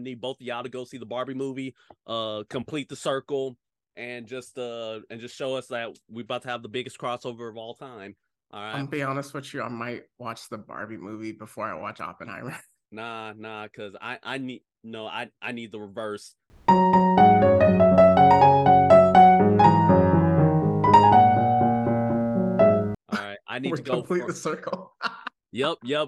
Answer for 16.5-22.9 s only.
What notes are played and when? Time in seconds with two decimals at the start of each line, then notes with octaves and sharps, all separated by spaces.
16.68 F#3 A#5
16.93 F#3 A#5
17.17 G#2 F#5
17.42 F#2 C#5
17.61 D#5
17.67 F#3
17.80 E5
17.91 F#2
17.98 E5
18.17 C#3 F#5
18.31 A#5
18.41 C#3 G#5
18.66 F#2 F#5
18.90 F#3 E5
19.14 F#3 F#5
19.40 G#2
19.59 G#5
19.64 E3 A#5
19.89 F#2
20.13 E3
20.38 D#3
20.62 G#2
20.84 G#2 B5
20.94 A#5
21.03 G#5
21.11 A#2 F#5
21.36 A#2
21.61 A#2
21.86 A#2
22.10 A#2
22.35 F#3
22.59 G#2 E5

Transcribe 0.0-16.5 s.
I need both of y'all to go see the Barbie movie, uh complete the circle and just uh and just show us that we're about to have the biggest crossover of all time. All right. I'll be honest with you, I might watch the Barbie movie before I watch Oppenheimer. Nah, nah, because I I need no, I I need the reverse.